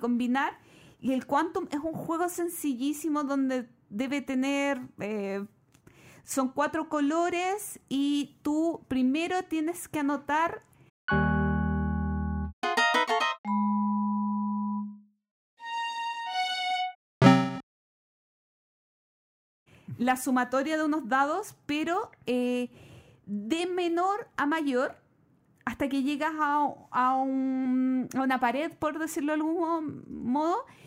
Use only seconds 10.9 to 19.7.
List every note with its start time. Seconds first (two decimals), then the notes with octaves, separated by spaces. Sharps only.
11.08 D#2 G3 G#5 C#6 F#6
12.63 F4 G#4 F#5
12.77 D#5 F5 A#5
12.94 D#4 B4 E5
13.07 A4 F5 A#5 C#6
13.20 C5 D#5 E5 A#5
13.45 G#3 B5
15.65 A#5
16.31 F#5
17.22 C3 F#3 C4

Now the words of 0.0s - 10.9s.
combinar. Y el Quantum es un juego sencillísimo donde debe tener eh, son cuatro colores y tú primero tienes que anotar